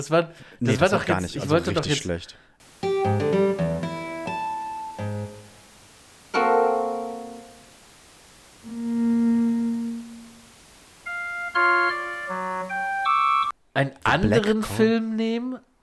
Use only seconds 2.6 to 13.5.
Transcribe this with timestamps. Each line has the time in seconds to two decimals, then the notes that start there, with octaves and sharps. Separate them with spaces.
2.83 G4
3.05 G#2
3.20 D3
3.33 G3
3.59 E2
3.83 E4
4.27 A5
4.98 G#2
6.34 A#3 C4 F#4 A4 A#4
8.67 A#3
11.06 F5
11.55 F4 C#5 C6 F6
11.90 D5
12.29 F#3
12.70 G5
13.05 C#6 D6 E6